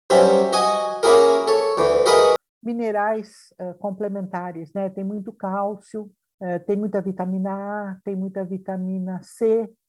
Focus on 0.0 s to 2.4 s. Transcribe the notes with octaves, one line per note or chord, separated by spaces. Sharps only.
G2 F#3 C4 C#4 E5
F#4 D#5 G#5
A#3 C#4 E4 F#4 G#4 A#4
A4 C#5
D2 E3
F#4 G#4 A#4 B4 D#5 F#5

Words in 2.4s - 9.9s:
minerais uh, complementares, né? Tem muito cálcio, uh, tem muita vitamina A, tem muita vitamina C,